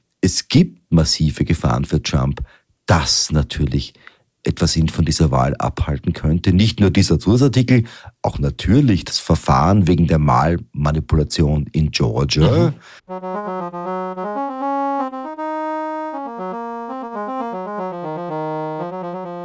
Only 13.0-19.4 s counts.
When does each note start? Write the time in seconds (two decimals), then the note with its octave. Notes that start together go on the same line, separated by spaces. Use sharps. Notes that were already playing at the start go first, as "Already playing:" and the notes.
13.09 F#3
13.22 F#3
13.34 G#3
13.46 F#3
13.59 F3
13.72 F3
13.85 F#3
14.16 F#3
14.23 G#3
14.35 C#4
14.48 C4
14.61 C#4
14.99 C4
15.12 C4
15.24 D#4
15.37 D#4
16.13 C#4
16.25 A#3
16.38 F#3
16.52 A#3
16.89 C4
17.02 A#3
17.14 G#3
17.27 C4
17.40 A#3
17.53 F#3
17.65 G#3
17.78 F#3
17.91 F3
18.03 D#3
18.16 F3
18.29 D#3
18.79 F3
18.91 F#3
19.02 F3
19.13 F#3
19.24 F3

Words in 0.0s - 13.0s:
es gibt massive Gefahren für Trump, dass natürlich etwas ihn von dieser Wahl abhalten könnte. Nicht nur dieser Zusatzartikel, auch natürlich das Verfahren wegen der Wahlmanipulation in Georgia, mhm.